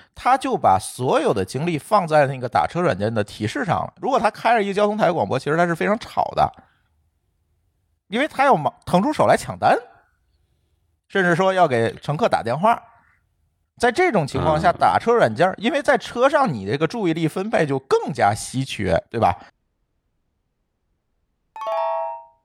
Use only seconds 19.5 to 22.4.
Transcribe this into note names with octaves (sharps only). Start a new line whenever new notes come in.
A5
C#6
E5
G#5
A#5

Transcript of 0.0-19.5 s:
他就把所有的精力放在那个打车软件的提示上了。如果他开着一个交通台广播，其实他是非常吵的，因为他要忙腾出手来抢单，甚至说要给乘客打电话。在这种情况下，啊打车软件，因为在车上你这个注意力分配就更加稀缺，对吧？